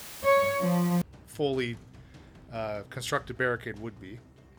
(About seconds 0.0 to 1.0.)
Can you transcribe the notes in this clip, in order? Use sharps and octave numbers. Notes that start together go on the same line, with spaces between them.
C#5
F3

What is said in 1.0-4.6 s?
fully uh, constructed barricade would be.